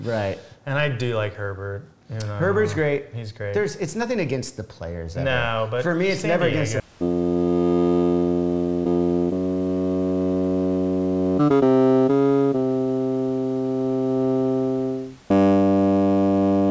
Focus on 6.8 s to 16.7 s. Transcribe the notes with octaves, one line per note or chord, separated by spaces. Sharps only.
F2
F2
F#2
D3
C#3
C3
C#3
C3
G2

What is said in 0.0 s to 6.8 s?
right. And I do like Herbert. you know. Herbert's great. He's great. There's it's nothing against the players. Ever. No, but for me, it's San never against the.